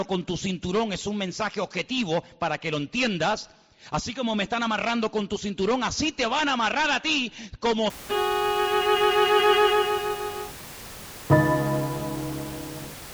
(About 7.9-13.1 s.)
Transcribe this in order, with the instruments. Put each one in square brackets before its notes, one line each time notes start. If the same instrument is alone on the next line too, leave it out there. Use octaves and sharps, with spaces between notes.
[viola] F#4 G#4
[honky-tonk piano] C#2 D#3 D#5 B5 A6